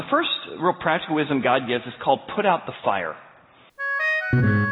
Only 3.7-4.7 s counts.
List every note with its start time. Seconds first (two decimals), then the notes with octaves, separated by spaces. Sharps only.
3.79 C#5
4.00 D#5
4.21 F#5
4.33 B2
4.42 G#2 C#5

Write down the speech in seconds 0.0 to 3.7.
The first real practical wisdom God gives is called put out the fire.